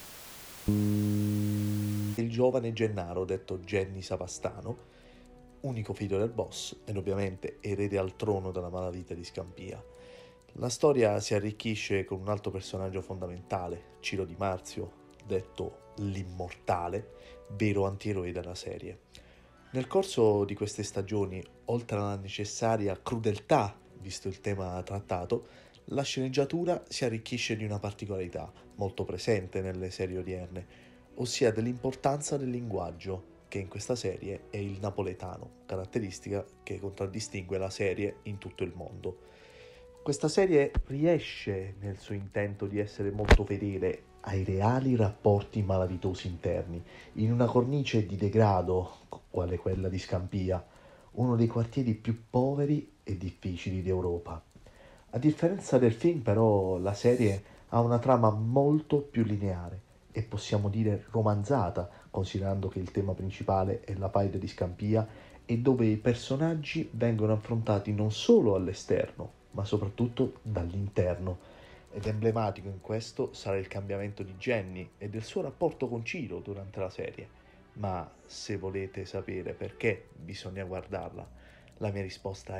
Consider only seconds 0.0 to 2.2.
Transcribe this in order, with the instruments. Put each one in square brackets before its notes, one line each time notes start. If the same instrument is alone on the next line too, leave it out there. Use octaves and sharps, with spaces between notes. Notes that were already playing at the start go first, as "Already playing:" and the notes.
[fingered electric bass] G#2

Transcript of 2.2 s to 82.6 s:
il giovane Gennaro detto Jenny Savastano, unico figlio del boss ed ovviamente erede al trono della malavita di Scampia. La storia si arricchisce con un altro personaggio fondamentale, Ciro Di Marzio, detto l'immortale, vero antieroe della serie. Nel corso di queste stagioni, oltre alla necessaria crudeltà, visto il tema trattato, la sceneggiatura si arricchisce di una particolarità molto presente nelle serie odierne, ossia dell'importanza del linguaggio, che in questa serie è il napoletano, caratteristica che contraddistingue la serie in tutto il mondo. Questa serie riesce nel suo intento di essere molto fedele ai reali rapporti malavitosi interni, in una cornice di degrado, quale quella di Scampia, uno dei quartieri più poveri e difficili d'Europa. A differenza del film, però, la serie ha una trama molto più lineare e possiamo dire romanzata, considerando che il tema principale è la faida di Scampia e dove i personaggi vengono affrontati non solo all'esterno, ma soprattutto dall'interno. Ed emblematico in questo sarà il cambiamento di Jenny e del suo rapporto con Ciro durante la serie. Ma se volete sapere perché bisogna guardarla, la mia risposta